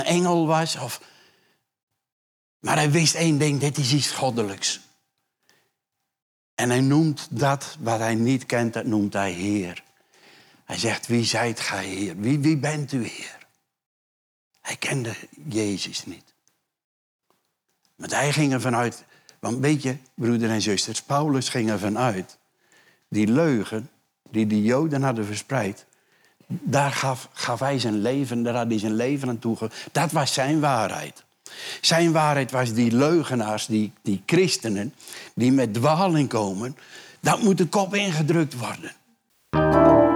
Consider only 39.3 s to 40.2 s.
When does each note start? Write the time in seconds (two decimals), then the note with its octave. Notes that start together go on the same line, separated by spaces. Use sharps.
39.53 D#2 D#4 G5
39.72 C#4 D4 E4
39.85 A#2 A#4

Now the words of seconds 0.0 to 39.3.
engel was of... Maar hij wist één ding, dit is iets goddelijks. En hij noemt dat wat hij niet kent, dat noemt hij Heer. Hij zegt, wie zijt gij Heer? Wie, wie bent u Heer? Hij kende Jezus niet. Want hij ging ervan uit, want weet je, broeder en zusters, Paulus ging ervan uit, die leugen die de Joden hadden verspreid, daar gaf, gaf hij zijn leven, daar had hij zijn leven aan toegevoegd. Dat was zijn waarheid. Zijn waarheid was die leugenaars, die, die christenen, die met dwaling komen, dat moet de kop ingedrukt worden.